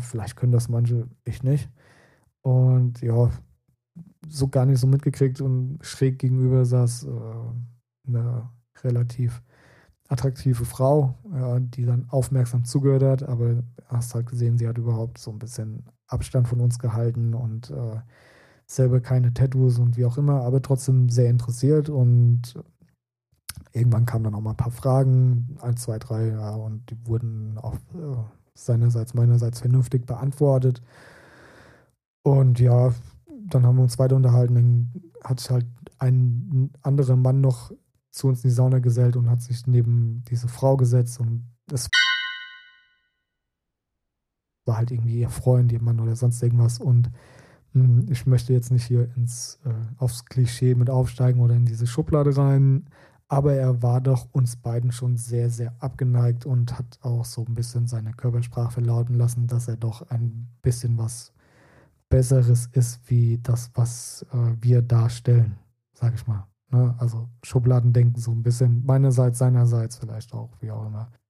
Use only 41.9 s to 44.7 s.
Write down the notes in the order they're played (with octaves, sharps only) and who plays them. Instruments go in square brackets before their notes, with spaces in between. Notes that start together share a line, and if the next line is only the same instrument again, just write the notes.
[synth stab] C6 F#6 G6 A#6 B6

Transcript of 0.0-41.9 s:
Vielleicht können das manche, ich nicht. Und ja, so gar nicht so mitgekriegt und schräg gegenüber saß äh, eine relativ attraktive Frau, ja, die dann aufmerksam zugehört hat, aber hast halt gesehen, sie hat überhaupt so ein bisschen Abstand von uns gehalten und äh, selber keine Tattoos und wie auch immer, aber trotzdem sehr interessiert und irgendwann kamen dann auch mal ein paar Fragen, eins, zwei, drei, ja, und die wurden auch äh, seinerseits, meinerseits vernünftig beantwortet. Und ja, dann haben wir uns weiter unterhalten. Dann hat sich halt ein anderer Mann noch zu uns in die Sauna gesellt und hat sich neben diese Frau gesetzt und es